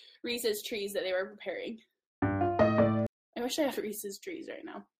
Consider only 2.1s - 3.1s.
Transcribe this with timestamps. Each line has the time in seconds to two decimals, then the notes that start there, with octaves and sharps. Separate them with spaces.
2.22 G2
2.41 F4
2.59 A2 D#5
2.78 A2 D5